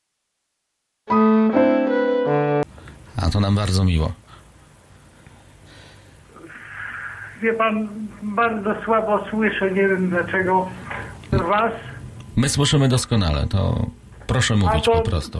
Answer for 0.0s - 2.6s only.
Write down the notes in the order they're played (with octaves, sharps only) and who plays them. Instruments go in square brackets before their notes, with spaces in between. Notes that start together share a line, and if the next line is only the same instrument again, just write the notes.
[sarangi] A3 [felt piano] B5 D#6
[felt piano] C4 D4 C5 [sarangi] E4
[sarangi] B4
D3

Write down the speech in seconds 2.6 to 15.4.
A to nam bardzo miło. Wie Pan, bardzo słabo słyszę, nie wiem dlaczego Was. My słyszymy doskonale, to proszę A mówić to, po prostu.